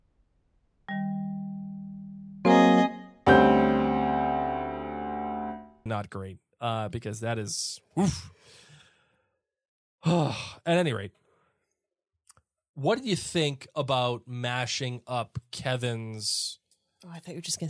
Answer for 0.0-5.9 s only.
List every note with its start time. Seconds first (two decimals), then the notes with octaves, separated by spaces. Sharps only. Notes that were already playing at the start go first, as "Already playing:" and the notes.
0.89 D#3 G3
2.45 F#3 A#3 C4 G#4 C5 D#5 A#5
3.26 D2 G3 C4 C#4 G6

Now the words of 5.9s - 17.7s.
not great. Uh, because that is oof. At any rate, what do you think about mashing up Kevin's? Oh, I thought you were just gonna